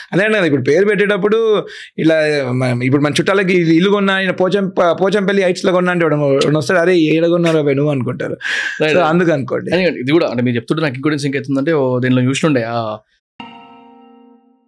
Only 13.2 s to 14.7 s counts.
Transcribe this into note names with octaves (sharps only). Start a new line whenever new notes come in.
A#3 C4 A#5